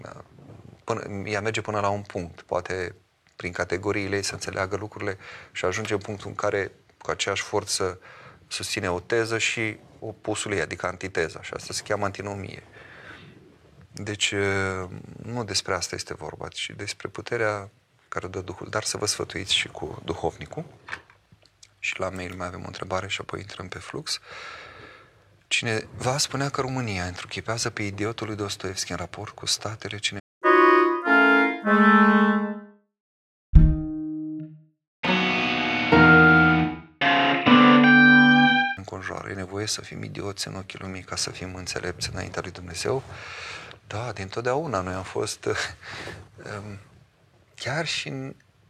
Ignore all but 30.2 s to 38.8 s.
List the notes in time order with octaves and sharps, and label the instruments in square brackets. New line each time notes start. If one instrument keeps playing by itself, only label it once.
[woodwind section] D#4 F4 F#4 B4 C#5 D#5
A3 C#4 E4 F4 A#4 F5
G#3 A3
[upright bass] D#3
[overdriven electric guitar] D#2 B3 [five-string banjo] F3 F#3
[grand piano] E2 D#3 [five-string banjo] A#4 [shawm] F5
[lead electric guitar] C#3 F3
[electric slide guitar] D3 B3 B4 [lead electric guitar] C4 D4
[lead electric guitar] G5